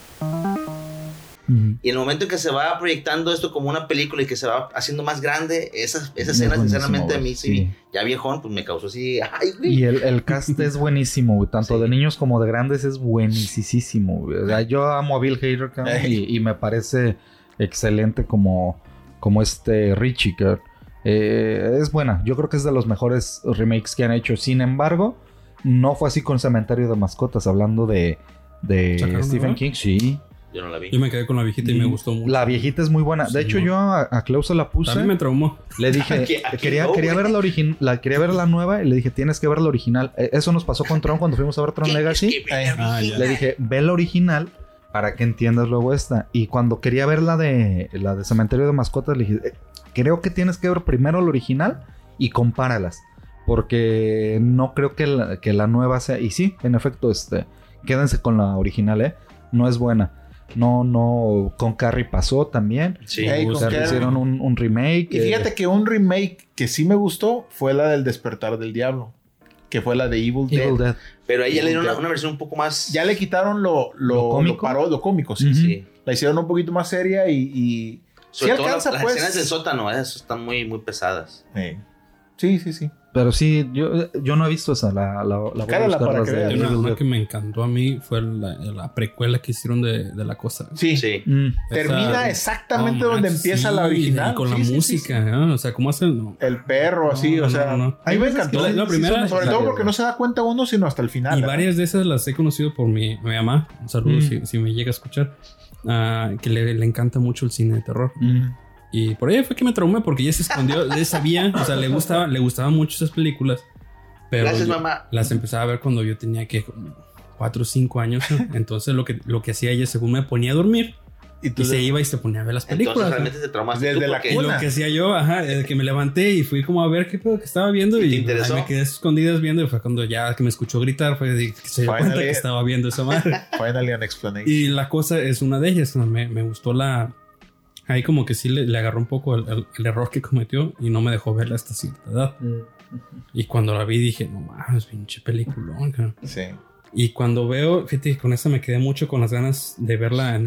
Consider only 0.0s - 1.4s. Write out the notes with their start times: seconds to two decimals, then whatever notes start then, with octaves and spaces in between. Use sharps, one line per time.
0.21 D#3
0.33 E3
0.44 G3
0.56 D#4
0.67 D#3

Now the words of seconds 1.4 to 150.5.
Ujú. Y el momento en que se va proyectando esto como una película y que se va haciendo más grande, esa, esa Es escena, sinceramente, a mí sí, sí. ya viejón, pues me causó así, ay, güey. Y el, el cast es buenísimo, güey. Tanto Sí. de niños como de grandes es buenísimo. O sea, yo amo a Bill Hader, Ey. y, y me parece excelente como, como este Richie, cabrón. Eh, es buena. Yo creo que es de los mejores remakes que han hecho. Sin embargo, no fue así con Cementerio de Mascotas, hablando de, de ¿Sacaron Stephen? King. Sí. Yo no la vi. Yo me quedé con la viejita y me gustó mucho. La viejita es muy buena. De Sí, hecho, ¿no? yo a, a Klaus se la puse. También me traumó. Le dije, Aquí- aquí quería, no, quería ver la la quería ver la nueva y le dije, tienes que ver la original. Eh, Eso nos pasó con Tron cuando fuimos a ver Tron Legacy. Ah. Le dije, ve la original para que entiendas luego esta. Y cuando quería ver la de la de Cementerio de Mascotas, le dije, "Eh, creo que tienes que ver primero la original y compáralas. Porque no creo que la, que la nueva sea. Y sí, en efecto, este. Quédense con la original, eh. No es buena. No, no. Con Carrie pasó también. Sí. Ey, me con Carrie. hicieron un, un remake. Y eh, fíjate que un remake que sí me gustó fue la del Despertar del Diablo, que fue la de Evil, Dead. Evil Dead. Pero ahí ya le dieron una, una versión un poco más. Ya le quitaron lo, lo, ¿Lo cómico? lo paró- lo cómico, sí. La hicieron un poquito más seria y... y Sobre sí todo alcanza, las pues. escenas del sótano, ¿eh? Eso están muy, muy pesadas. Sí, sí, sí. Pero sí, yo, yo no he visto esa. La, la, la voy a Búscala buscar, para las que de veas. Y una, una que me encantó a mí fue la, la precuela que hicieron de, de la cosa. Sí. Sí. Mm. Termina Esa- exactamente No, donde man, empieza sí, la original. y con la Sí, sí, sí, música, ¿no? O sea, ¿cómo hacen? No. El perro, así, No, o sea. no, no. A mí Hay me encantó. La- la primera- Sobre todo porque no se da cuenta uno sino hasta el final. Y ¿verdad? varias de esas las he conocido por mi, mi mamá. Un saludo Mm. si, si me llega a escuchar. ah, que le, le encanta mucho el cine de terror. Mm. Y por ahí fue que me traumé porque ella se escondió, ella sabía, o sea, le gustaba, le gustaban mucho esas películas. Pero Gracias, mamá. las empezaba a ver cuando yo tenía que como cuatro o cinco años. ¿no? Entonces lo que, lo que hacía ella, según me ponía a dormir, Y tú Y se iba y se ponía a ver las Entonces películas. realmente te traumaste Desde tú la Y lo cuna. que hacía yo, ajá, es que me levanté y fui como a ver qué pedo que estaba viendo. ¿Y Y, ahí me quedé escondidas viendo. Y fue cuando ya que me escuchó gritar, fue de que se dio cuenta que estaba viendo esa madre. Finally an explanation. y la cosa es una de ellas. ¿no? Me, me gustó la. Ahí como que sí le, le agarró un poco el, el- el error que cometió y no me dejó verla hasta cierta edad. Y cuando la vi dije, no mames, pinche peliculón. cabrón". Sí. Y cuando veo, fíjate, con esa me quedé mucho con las ganas de verla en